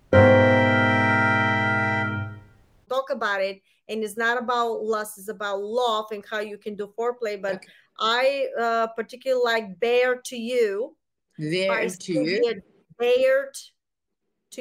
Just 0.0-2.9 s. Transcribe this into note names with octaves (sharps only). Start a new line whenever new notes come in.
G#2 B2 A#4 C5 E5 G5